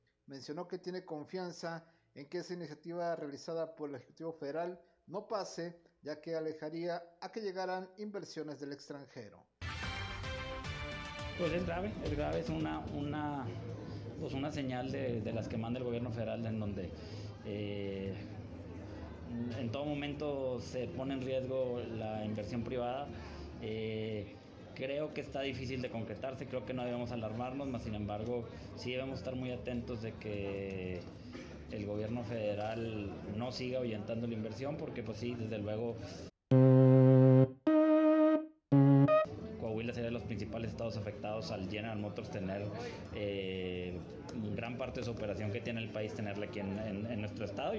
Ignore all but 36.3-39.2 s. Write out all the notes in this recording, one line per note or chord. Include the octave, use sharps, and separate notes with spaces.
C3
D#4
C#3
D#5